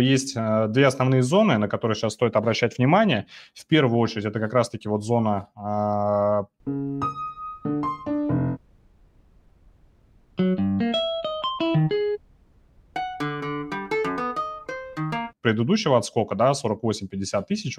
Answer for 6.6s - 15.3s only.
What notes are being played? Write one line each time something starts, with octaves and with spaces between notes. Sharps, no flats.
C#3
D#6
D3
C6
D4
F1
F#3
G2
A#3
E5
D#5
C6
E4
D#3
G#4
F#5
D3
D3
G3
A4
F#2
B3
D#5
C5
D#3
A#3